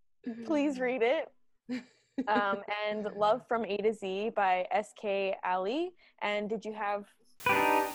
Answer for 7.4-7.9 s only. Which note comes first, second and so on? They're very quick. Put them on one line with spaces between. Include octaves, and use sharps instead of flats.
B4 G4 D4 D#4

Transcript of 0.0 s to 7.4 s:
please read it. Um, and Love from A to Z by S.K. Ali. And did you have